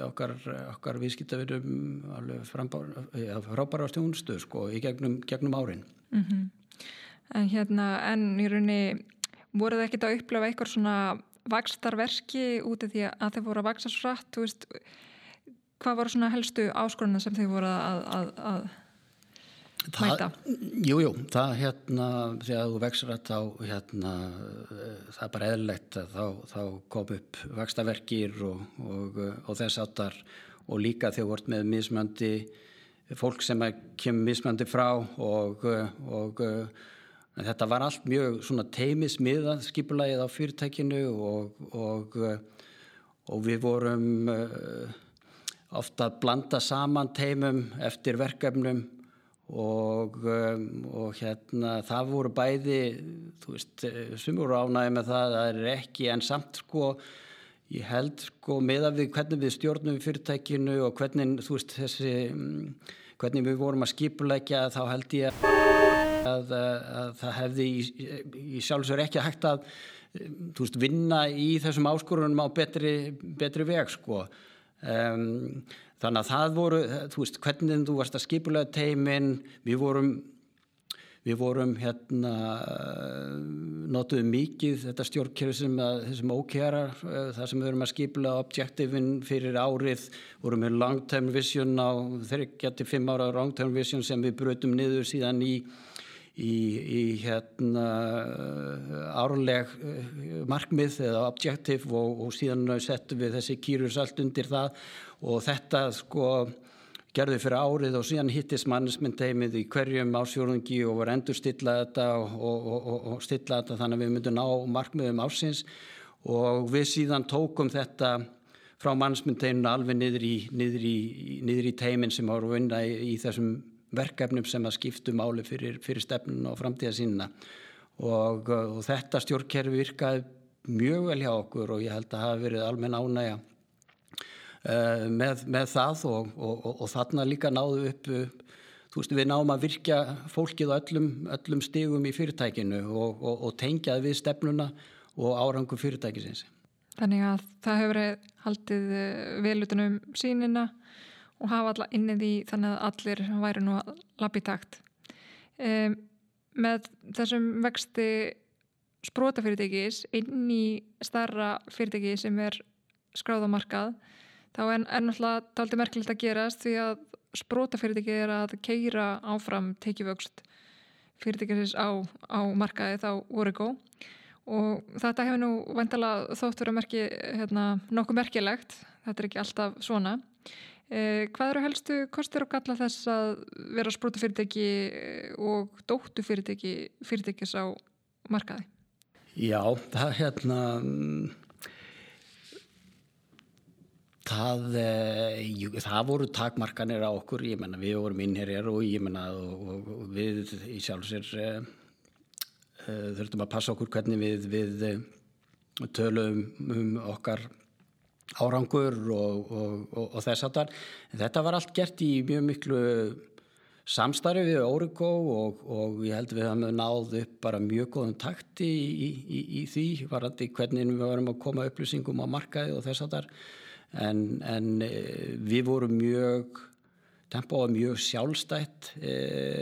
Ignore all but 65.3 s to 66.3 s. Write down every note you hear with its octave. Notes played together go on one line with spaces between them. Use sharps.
D#4 G4 G#4 C#5 D#5 A5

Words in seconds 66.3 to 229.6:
að, að það hefði í, í sjálfsvegar ekki hægt að þú veist vinna í þessum áskorunum á betri, betri veg sko. Um, þannig að það voru þú veist hvernig þú varst að skipulega teimin við vorum Við vorum hérna, notuðum mikið þetta stjórnkerfi sem þessum ókjærar, eh, það sem við vorum að skipla objektifin fyrir árið, vorum með long term vision á 35 ára long term vision sem við brutum niður síðan í, í, í hérna, árleg eh, markmið eða objektiv og, og síðan settum við þessi kýrus allt undir það. Og þetta sko gerði fyrir árið og síðan hittist mannesmynd heimið í hverjum ásfjórungi og var endur stillað þetta og, og, og, og stillað þetta þannig að við myndum ná markmiðum ásins og við síðan tókum þetta frá mannesmynd heiminu alveg niður í, niður í, niður í teimin sem voru að vinna í, í þessum verkefnum sem að skiptu máli fyrir, fyrir stefnun og framtíða sínina og þetta stjórnkerfi virkaði mjög vel hjá okkur og ég held að hafa verið almenn ánægja með, með það og, og, og, og þarna líka náðu upp, þú veist við náum að virkja fólkið á öllum, öllum stigum í fyrirtækinu og tengjaði við stefnuna og árangu fyrirtækisins. Þannig að það hefur haldið eh, velutunum sínina og hafa alla innið í þannig að allir væri nú að lappi takt. Um, með þessum vexti sprótafyrirtækis inn í starra fyrirtæki sem er skráðamarkað þá er, er náttúrulega daldi merkilegt að gerast því að sprótafyrirtæki er að keira áfram tekivöxt fyrirtækisins á, á markaði þá góð og þetta hefur nú vendala þótt verið merki, hérna, nokkuð merkilegt. Þetta er ekki alltaf svona. Eh, hvað eru helstu kostir og galla þess að vera sprótafyrirtæki og dóttu fyrirtæki fyrirtækis á markaði? Já, það hérna Það, jú, það voru takmarkanir á okkur, ég menna við vorum innherjar og ég menna og, og við í sjálfsir uh, uh, þurftum að passa okkur hvernig við, við uh, tölum um okkar árangur og, og, og þess að það. Þetta var allt gert í mjög miklu samstarfi við Origo og, og ég held við hafum náð upp bara mjög góðum takti í, í, í því varandi hvernig við varum að koma upplýsingum á markaði og þess að þar en, en e, við vorum mjög tempóða mjög sjálfstætt e,